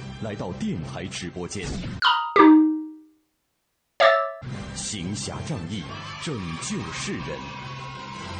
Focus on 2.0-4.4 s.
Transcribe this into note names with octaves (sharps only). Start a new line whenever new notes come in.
A#5 B5 D#6 F6
D#4 G4
C#5 E5 D6 E6 A6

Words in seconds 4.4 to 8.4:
行侠仗义，拯救世人。